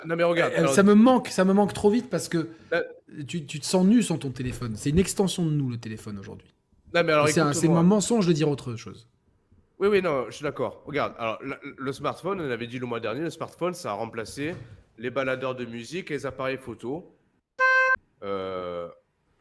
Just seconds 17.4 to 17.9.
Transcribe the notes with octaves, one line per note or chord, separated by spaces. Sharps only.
C5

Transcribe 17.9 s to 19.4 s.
Euh,